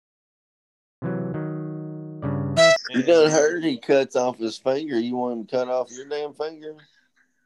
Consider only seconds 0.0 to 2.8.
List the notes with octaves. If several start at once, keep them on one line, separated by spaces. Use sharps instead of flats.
C3 E3 F#3
D#3 F#3
G2 C#3 D5
E3 E5 F5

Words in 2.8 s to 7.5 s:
You done heard he cuts off his finger. You want him to cut off your damn finger?